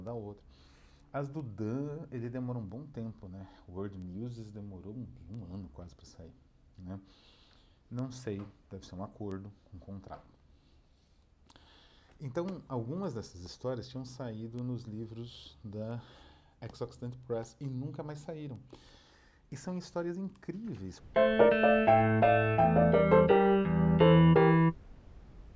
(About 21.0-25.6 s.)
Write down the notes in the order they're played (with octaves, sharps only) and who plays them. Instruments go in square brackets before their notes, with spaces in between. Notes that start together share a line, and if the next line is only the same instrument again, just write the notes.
[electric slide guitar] A3 [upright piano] C5 E5
[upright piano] A#4 D5
[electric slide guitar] A3
[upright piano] D5 F5
[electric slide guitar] A2 [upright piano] E5 G5
[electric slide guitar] A3 [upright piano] D5 F5
[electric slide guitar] E2 [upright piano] E5 G5
[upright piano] D5 F5
[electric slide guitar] G3 [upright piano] A#4 D5
[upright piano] A4 C5
[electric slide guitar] G3 [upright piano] G4 A#4
[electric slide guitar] E2
[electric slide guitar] E3 [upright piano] A4 C5
[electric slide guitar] E3 [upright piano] G4 A#4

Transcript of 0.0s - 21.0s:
da outra. As do Dan, ele demora um bom tempo, né? World Muses demorou um, um ano quase para sair, né? Não sei, deve ser um acordo, um contrato. Então, algumas dessas histórias tinham saído nos livros da Ex-Occident Press e nunca mais saíram. E são histórias incríveis,